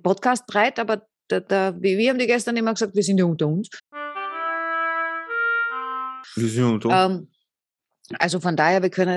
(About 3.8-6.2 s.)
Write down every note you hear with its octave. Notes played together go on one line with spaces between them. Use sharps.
D4
G4
E4
A#4
C4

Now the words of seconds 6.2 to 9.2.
Wir sind unter uns. Ähm, also von daher, wir können